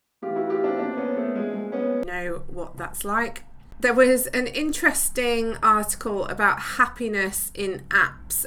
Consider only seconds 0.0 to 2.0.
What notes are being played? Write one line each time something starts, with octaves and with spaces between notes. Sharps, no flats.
A2 E3 F4 G4
E4 F#4
F4 G4
C4 D4
A#2 F3 C4 D4
B3 C#4
A3 B3
A#2 F3 G#3
G#3
B3 C#4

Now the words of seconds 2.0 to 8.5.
know what that's like. There was an interesting article about happiness in apps.